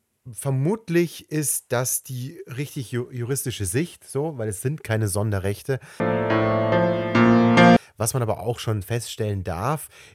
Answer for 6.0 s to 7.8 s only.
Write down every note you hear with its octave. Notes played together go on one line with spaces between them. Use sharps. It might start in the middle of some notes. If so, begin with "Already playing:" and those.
Already playing: A2 F3 A3 A#3 D4
A2
F3
A#2
F3 A#3